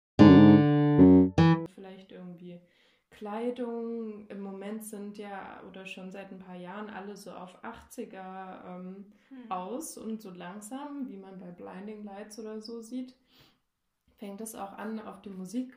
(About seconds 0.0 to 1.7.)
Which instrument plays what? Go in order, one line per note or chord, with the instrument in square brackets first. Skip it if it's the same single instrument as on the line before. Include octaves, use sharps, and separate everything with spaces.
[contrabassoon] G#2 [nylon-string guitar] D3
[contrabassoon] F#2
G#2
F#2
[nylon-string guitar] E3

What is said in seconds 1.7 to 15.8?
vielleicht irgendwie Kleidung. Im Moment sind ja oder schon seit ein paar Jahren alle so auf 80er ähm, Mhm. aus und so langsam, wie man bei Blinding Lights oder so sieht, fängt es auch an, auf die Musik